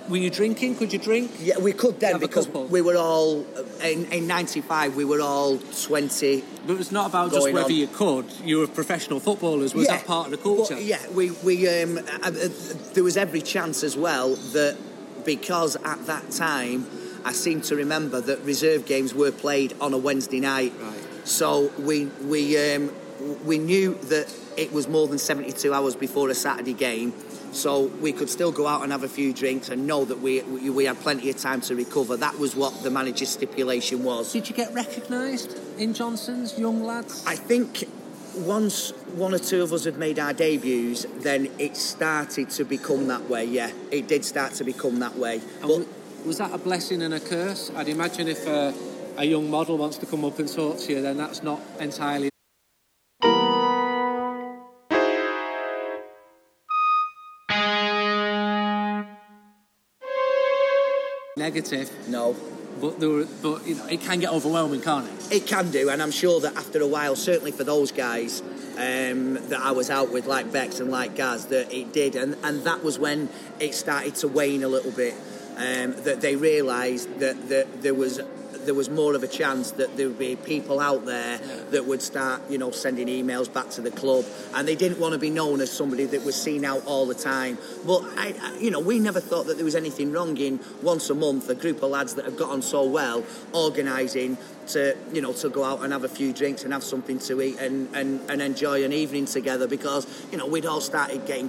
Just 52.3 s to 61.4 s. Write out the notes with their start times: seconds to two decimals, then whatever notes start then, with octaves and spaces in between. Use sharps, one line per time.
53.23 E3 G3 A#3 B3 A#4 A#5 B5
54.91 D#4 E4 F#4 G#4 C5
56.70 D#6
57.50 G#3 G#4
60.06 C5 C#5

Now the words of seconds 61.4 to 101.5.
negative. No. But there were, but you know, it can get overwhelming, can't it? It can do, and I'm sure that after a while, certainly for those guys, um, that I was out with, like Bex and like Gaz, that it did, and and that was when it started to wane a little bit. Um, that they realised that, that there was there was more of a chance that there would be people out there that would start, you know, sending emails back to the club, and they didn't want to be known as somebody that was seen out all the time. But I, I, you know, we never thought that there was anything wrong in once a month a group of lads that have got on so well organising to you know to go out and have a few drinks and have something to eat and, and, and enjoy an evening together because you know we'd all started getting